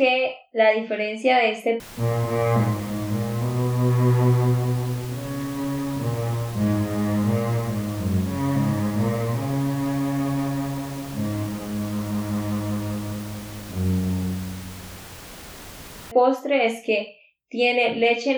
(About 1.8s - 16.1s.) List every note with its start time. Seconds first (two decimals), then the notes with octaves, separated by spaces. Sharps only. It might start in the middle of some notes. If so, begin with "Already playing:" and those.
1.98 A#2
2.27 A#2
2.55 G#2
2.84 G#2
3.14 A#2
3.41 B2
5.13 C#3
5.99 A#2
6.56 G#2
6.84 G#2
7.27 A#2
7.70 G#2
7.98 F#2
8.28 C#3
8.56 G#2
8.99 A#2
9.42 C#3
11.14 G#2
11.56 G#2
13.70 F#2